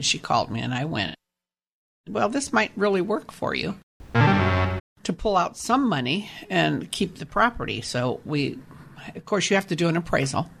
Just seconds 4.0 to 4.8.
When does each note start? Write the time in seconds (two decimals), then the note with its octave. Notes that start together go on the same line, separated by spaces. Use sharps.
4.15 A#2
4.21 D3
4.27 G3
4.33 G2
4.39 F#2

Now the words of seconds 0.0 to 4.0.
She called me and I went, well, this might really work for you